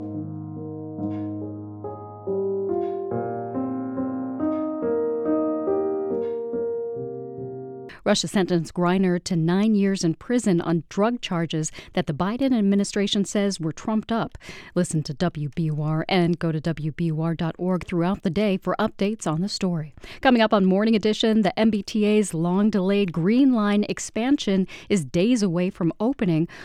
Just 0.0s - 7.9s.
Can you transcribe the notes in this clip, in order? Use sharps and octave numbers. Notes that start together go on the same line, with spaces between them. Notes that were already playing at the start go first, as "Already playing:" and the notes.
Already playing: G#2 A#3
D#3
A#3
G#2
G#4
G#4
G3
F4
A#2
C4
C4
D#4
A#3
D#4
G4
A#3
A#3
C3
C3